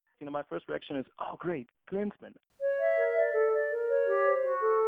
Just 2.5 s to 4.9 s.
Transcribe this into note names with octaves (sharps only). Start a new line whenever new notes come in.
C#5
E5
A#4
D5
A4
D5
A#4
C#5
G4
C5
F#4
A4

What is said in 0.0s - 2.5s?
you know, my first reaction is, oh, great, Klinsmann,